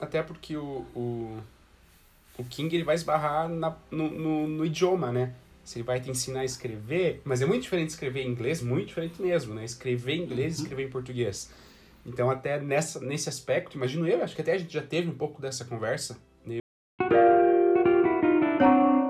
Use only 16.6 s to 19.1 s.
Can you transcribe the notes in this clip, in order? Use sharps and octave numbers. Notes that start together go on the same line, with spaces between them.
F#4
F4 G4 A#4 D5 F5
F#4
F4 G4
E4 F#4
D#4 F4
D4 E4
C4 D4 C#5 F#5 A#5 C#6